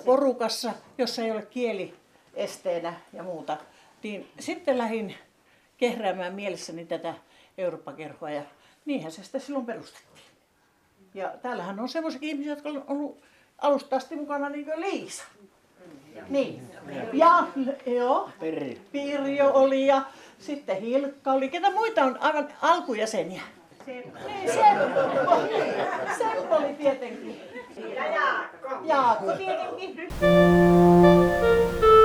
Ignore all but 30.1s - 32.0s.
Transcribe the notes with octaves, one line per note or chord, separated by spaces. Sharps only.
F3 D5
D5
A#4
A4